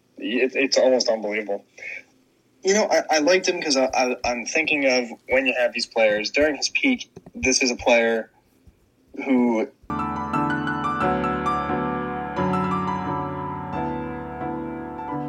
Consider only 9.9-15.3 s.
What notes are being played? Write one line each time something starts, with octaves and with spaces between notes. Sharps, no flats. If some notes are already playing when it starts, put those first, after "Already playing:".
Already playing: E2 D3 A3 D4 B5 D6
E6
B5
E2 D3 A3 D4 E6
F#6
F#6
D6
D2 D3 F#3 B3 E6
E6
D6
D2 D3 F#3 B3
F#2 D3 F#3 B5
E6
E6
D6
B5
F#2 D3 F#3
D2 D3 B3 E4 A5
D2 D3 B3 E4
A5
D3 B3 D4 B5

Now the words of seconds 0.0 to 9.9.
it, it's almost unbelievable. You know, I, I liked him because I, I, I'm thinking of when you have these players during his peak. This is a player who